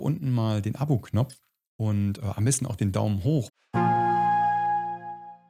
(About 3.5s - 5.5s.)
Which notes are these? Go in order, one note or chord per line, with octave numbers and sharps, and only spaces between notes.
A#2 F3 F4 G#5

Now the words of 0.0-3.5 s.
unten mal den Abo-Knopf und äh, am besten auch den Daumen hoch